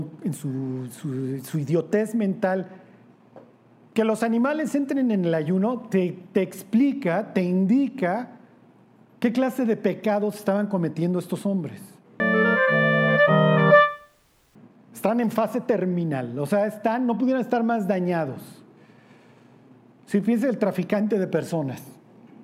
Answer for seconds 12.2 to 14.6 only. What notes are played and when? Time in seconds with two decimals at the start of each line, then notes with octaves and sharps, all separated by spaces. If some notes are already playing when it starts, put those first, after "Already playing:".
Already playing: A2 F#3 A3 D5
12.32 A4
12.44 A#4
12.56 C5
12.67 C3 D#3 A3 D5
13.08 C5
13.17 D5
13.26 C3 D#3 G3 D#5
13.57 D5
13.71 D5